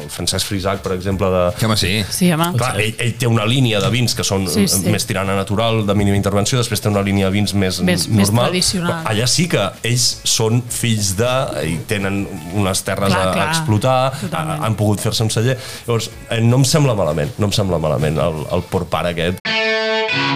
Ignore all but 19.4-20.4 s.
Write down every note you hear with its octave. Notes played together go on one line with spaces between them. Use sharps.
A3
C#3 B4